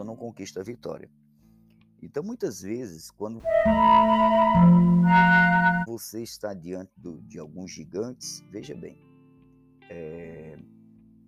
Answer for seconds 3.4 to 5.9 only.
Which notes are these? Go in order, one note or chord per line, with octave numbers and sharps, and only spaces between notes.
D#5 E5
A3 E5 A#5 B5
F3
F5 A#5 F#6